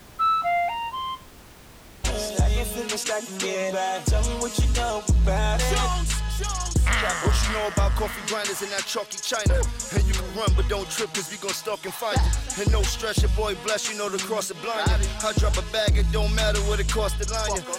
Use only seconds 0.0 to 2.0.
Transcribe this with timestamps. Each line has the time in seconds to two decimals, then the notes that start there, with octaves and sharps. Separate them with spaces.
0.18 E6
0.43 F5
0.68 A#5
0.92 C6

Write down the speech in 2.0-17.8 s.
Stack and flip and stack again. Tell me what you know about it. What you know about coffee grinders in that chalky China? And you can run, but don't trip, cause we gon' stalk and find you. And no stress, your boy bless, you know the cross the blind. I drop a bag, it don't matter what it cost to line.